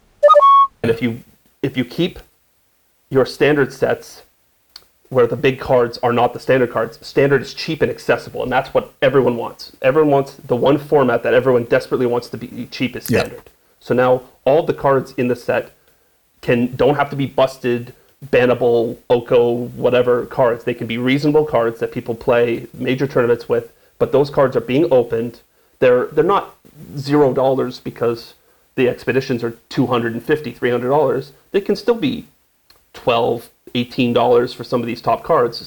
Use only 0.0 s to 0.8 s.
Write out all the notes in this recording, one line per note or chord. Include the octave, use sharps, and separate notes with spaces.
D5
D#6
D5
C#6